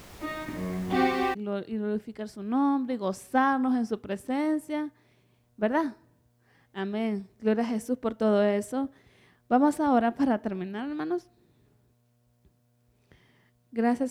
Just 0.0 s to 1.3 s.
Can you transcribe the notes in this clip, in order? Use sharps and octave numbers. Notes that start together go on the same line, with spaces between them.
D#4
F#2
C4 F#4 G4